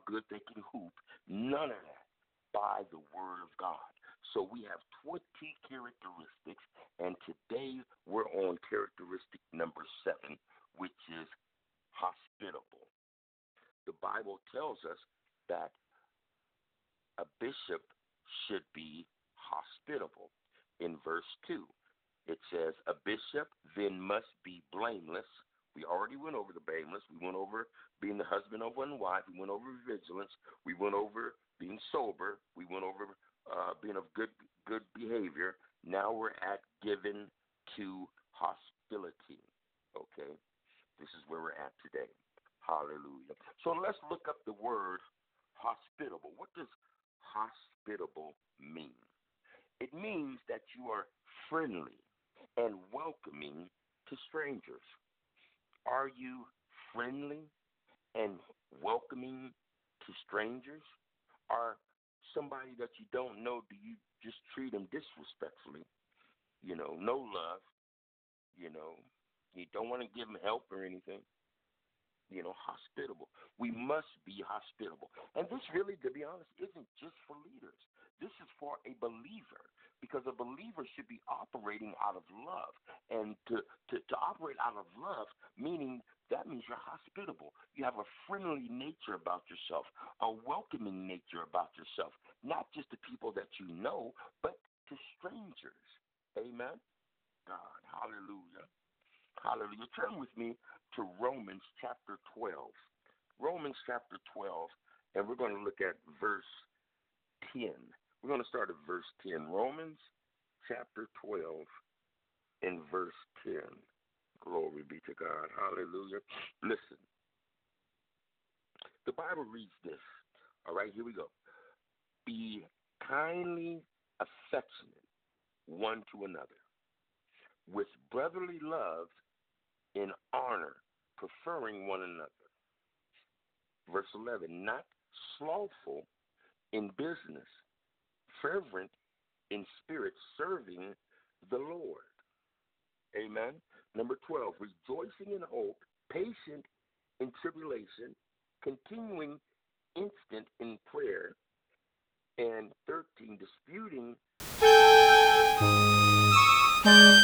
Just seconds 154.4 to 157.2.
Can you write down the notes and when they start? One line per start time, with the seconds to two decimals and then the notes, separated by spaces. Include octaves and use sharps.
154.61 A4 G5 G#5 G6
155.60 G#2 D#6
156.31 C#6 E6
156.85 G#3 D5 G6